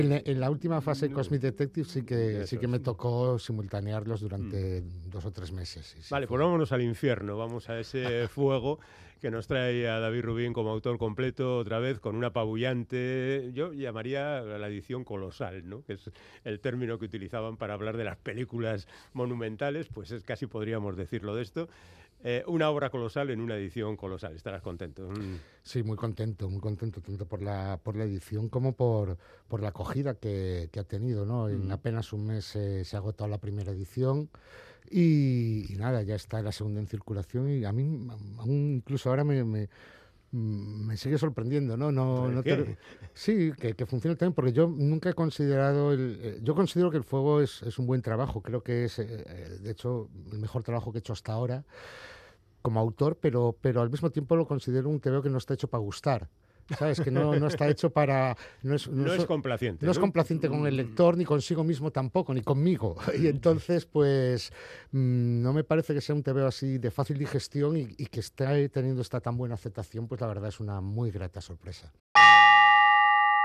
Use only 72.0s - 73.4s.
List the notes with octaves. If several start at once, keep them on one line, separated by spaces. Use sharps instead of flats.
G#5 D6 A#6 B6 F7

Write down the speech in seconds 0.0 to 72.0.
En, la, última fase de Cosmic Detective sí que, sí que me tocó simultanearlos durante mm. dos o tres meses. vale, pues vámonos al infierno, vamos a ese fuego que nos trae a David Rubín como autor completo otra vez con una apabullante, yo llamaría la edición colosal, ¿no? que es el término que utilizaban para hablar de las películas monumentales, pues es casi podríamos decirlo de esto. Eh, una obra colosal en una edición colosal, estarás contento. Mm. Sí, muy contento, muy contento, tanto por la, por la edición como por, por la acogida que, ha tenido. ¿no? En mm. apenas un mes se ha agotado la primera edición y, nada, ya está la segunda en circulación y a mí aún incluso ahora me Mm, me sigue sorprendiendo, ¿no? no, no sí, que, que, funcione también, porque yo nunca he considerado, el, eh, yo considero que el fuego es, es un buen trabajo, creo que es, eh, eh, de hecho, el mejor trabajo que he hecho hasta ahora como autor, pero, pero al mismo tiempo lo considero un TVO que no está hecho para gustar. ¿Sabes? Que no, no está hecho para... No es, no, es complaciente. No, es complaciente con el lector, ni consigo mismo tampoco, ni conmigo. Y entonces, pues, mm, no me parece que sea un TVO así de fácil digestión y, que esté teniendo esta tan buena aceptación, pues la verdad es una muy grata sorpresa.